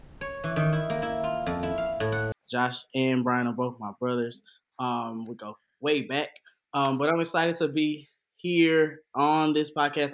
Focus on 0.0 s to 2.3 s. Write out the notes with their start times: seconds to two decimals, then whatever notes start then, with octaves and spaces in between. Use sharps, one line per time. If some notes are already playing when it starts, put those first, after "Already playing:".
0.21 C#5
0.44 E3
0.56 D#3
0.73 E4
0.90 A#3
1.02 E4
1.24 F4
1.46 F2
1.63 E4
1.78 F5
2.00 A2
2.12 F#5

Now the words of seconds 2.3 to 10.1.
Josh and Bryan are both my brothers. Um, we go way back. Um, but I'm excited to be here on this podcast.